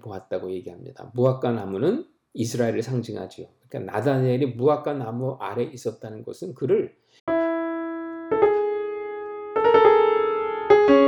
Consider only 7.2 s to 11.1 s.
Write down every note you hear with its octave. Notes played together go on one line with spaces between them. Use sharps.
E4
A4
G#4
A4
A#4
A4
G#4
G#4
C#4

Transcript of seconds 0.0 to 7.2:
보았다고 얘기합니다. 무화과 나무는 이스라엘을 상징하지요. 그러니까 나다니엘이 무화과 나무 아래에 있었다는 것은 그를